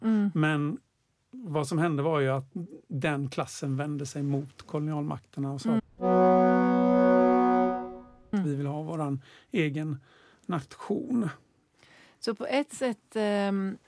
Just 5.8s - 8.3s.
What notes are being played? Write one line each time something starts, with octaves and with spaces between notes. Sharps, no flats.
F#3 B3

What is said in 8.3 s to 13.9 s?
att vi vill ha våran egen nation. Så på ett sätt eh,